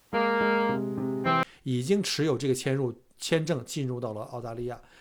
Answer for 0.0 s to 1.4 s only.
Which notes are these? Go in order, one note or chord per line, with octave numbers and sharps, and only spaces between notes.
G#3 A#3
G#3
C3
C3
E3 C4